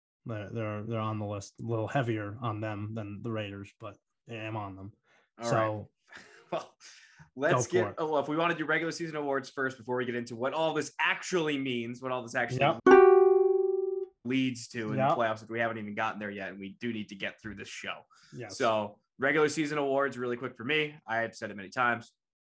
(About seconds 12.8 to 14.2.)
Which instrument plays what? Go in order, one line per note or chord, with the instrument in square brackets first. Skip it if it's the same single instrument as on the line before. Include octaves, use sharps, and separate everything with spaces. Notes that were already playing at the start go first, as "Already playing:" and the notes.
[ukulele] F#4 G4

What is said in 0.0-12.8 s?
They're they're, they're on the list. A little heavier on them than the Raiders, but I am on them. All so right. Well, let's get. Oh, if we want to do regular season awards first before we get into what all this actually means, what all this actually Yep.